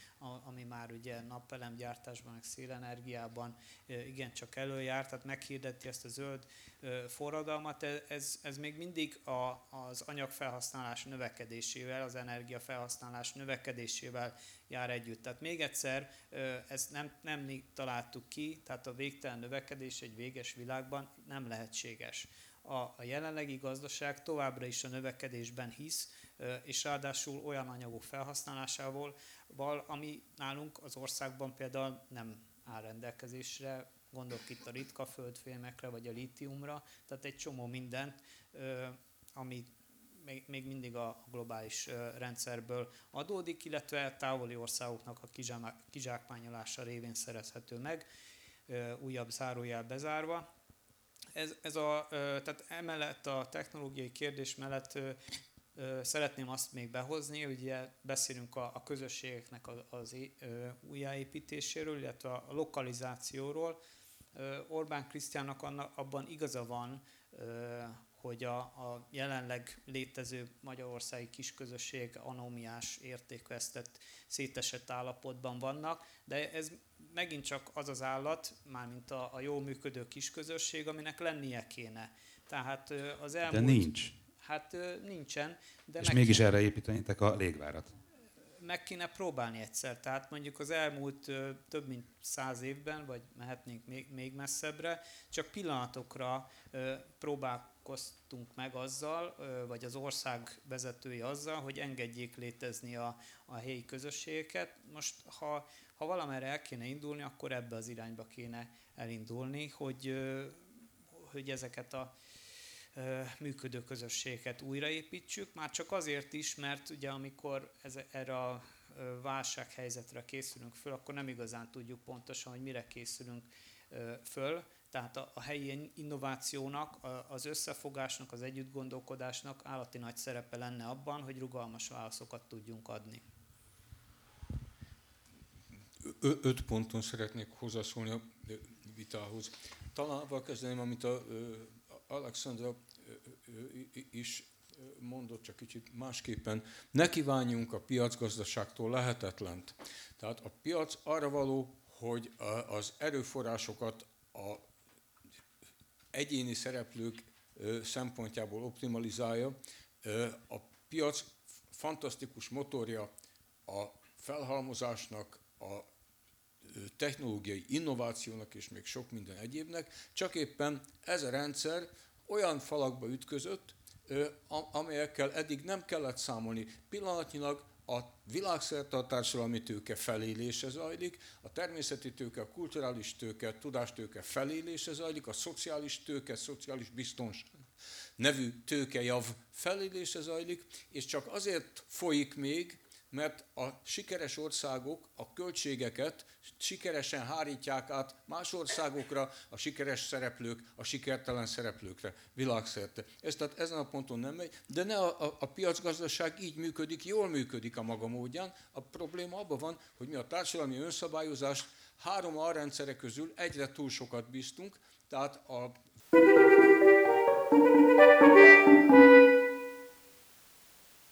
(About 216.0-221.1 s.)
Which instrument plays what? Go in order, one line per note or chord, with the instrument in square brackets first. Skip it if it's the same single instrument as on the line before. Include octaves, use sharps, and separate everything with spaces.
[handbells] E4 [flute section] B4
[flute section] G4
[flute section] G4 [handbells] A#4
[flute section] G4
[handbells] E4 [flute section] G4
[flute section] G4 [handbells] D5
[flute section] A#4 [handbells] G5
[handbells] C#5
[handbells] D4 [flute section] A#4
[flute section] B4
[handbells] D4 [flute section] A#4
[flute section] B4
[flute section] B4 D5 [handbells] G5
[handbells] D4 [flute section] A#4 C#5
[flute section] G4
[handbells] E5
D4
[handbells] C#4 [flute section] B4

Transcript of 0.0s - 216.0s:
ami már ugye napelemgyártásban, meg szélenergiában igencsak előjár, tehát meghirdeti ezt a zöld forradalmat, e- ez, ez még mindig a, az anyagfelhasználás növekedésével, az energiafelhasználás növekedésével jár együtt. Tehát még egyszer, ezt nem, nem mi találtuk ki, tehát a végtelen növekedés egy véges világban nem lehetséges. A, a jelenlegi gazdaság továbbra is a növekedésben hisz, és ráadásul olyan anyagok felhasználásával, val, ami nálunk az országban például nem áll rendelkezésre, gondolok itt a ritka földfémekre, vagy a lítiumra, tehát egy csomó mindent, ami még, még mindig a globális rendszerből adódik, illetve távoli országoknak a kizsá- kizsákmányolása révén szerezhető meg, újabb zárójel bezárva. Ez, ez a, tehát emellett a technológiai kérdés mellett szeretném azt még behozni, hogy ugye beszélünk a, a közösségeknek az, az újjáépítéséről, illetve a lokalizációról. Orbán Krisztiának annak, abban igaza van, hogy a, a jelenleg létező magyarországi kisközösség anómiás értékvesztett, szétesett állapotban vannak, de ez megint csak az az állat, mármint a, a jól működő kisközösség, aminek lennie kéne. Tehát az De elmúlt... nincs. Hát nincsen. De És meg mégis erre építenétek a légvárat. meg kéne próbálni egyszer. Tehát mondjuk az elmúlt több mint száz évben, vagy mehetnénk még, még messzebbre, csak pillanatokra próbálkoztunk meg azzal, vagy az ország vezetői azzal, hogy engedjék létezni a, a helyi közösségeket. Most, ha, ha valamerre el kéne indulni, akkor ebbe az irányba kéne elindulni, hogy, hogy ezeket a működő közösségeket újraépítsük, már csak azért is, mert ugye amikor ez, erre a válsághelyzetre készülünk föl, akkor nem igazán tudjuk pontosan, hogy mire készülünk föl. Tehát a, a helyi innovációnak, a, az összefogásnak, az együttgondolkodásnak állati nagy szerepe lenne abban, hogy rugalmas válaszokat tudjunk adni. Ö- öt ponton szeretnék hozzászólni a vitához. Talán kezdeném, amit a Alexandra is mondott, csak kicsit másképpen. Ne kívánjunk a piacgazdaságtól lehetetlent. Tehát a piac arra való, hogy az erőforrásokat a egyéni szereplők szempontjából optimalizálja. A piac fantasztikus motorja a felhalmozásnak, a technológiai innovációnak és még sok minden egyébnek, csak éppen ez a rendszer olyan falakba ütközött, a- amelyekkel eddig nem kellett számolni. Pillanatnyilag a világszerte a társadalmi tőke felélése zajlik, a természeti tőke, a kulturális tőke, a tudástőke felélése zajlik, a szociális tőke, szociális biztonság nevű tőkejav felélése zajlik, és csak azért folyik még, mert a sikeres országok a költségeket sikeresen hárítják át más országokra, a sikeres szereplők a sikertelen szereplőkre világszerte. Ez tehát ezen a ponton nem megy, de ne a, a, a piacgazdaság így működik, jól működik a maga módján. A probléma abban van, hogy mi a társadalmi önszabályozást három alrendszere közül egyre túl sokat bíztunk, tehát a